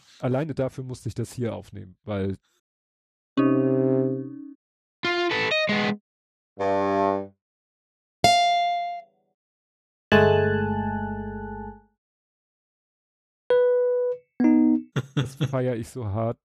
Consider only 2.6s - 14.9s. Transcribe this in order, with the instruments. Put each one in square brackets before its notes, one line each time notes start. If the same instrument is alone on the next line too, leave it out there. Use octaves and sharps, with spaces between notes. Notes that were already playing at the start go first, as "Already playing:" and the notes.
[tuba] C3 [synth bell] C#4 D#4
[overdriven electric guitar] F4
A4 B4
D#5
G#3 B3
[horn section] G2
[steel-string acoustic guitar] F5
[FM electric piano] G1 G#3 A3 G#5 A5 F#6
[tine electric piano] B4
B3 D#4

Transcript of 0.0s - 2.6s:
alleine dafür musste ich das hier aufnehmen, weil